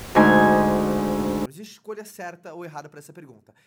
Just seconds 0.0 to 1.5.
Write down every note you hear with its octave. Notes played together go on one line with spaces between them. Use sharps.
D2 G#2 D#4 G#5 C6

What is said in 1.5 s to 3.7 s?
Não existe escolha certa ou errada para essa pergunta.